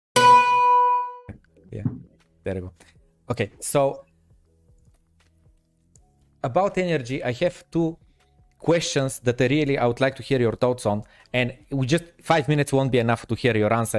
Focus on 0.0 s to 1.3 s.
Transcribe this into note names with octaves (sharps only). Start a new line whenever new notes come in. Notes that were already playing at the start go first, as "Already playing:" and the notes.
B4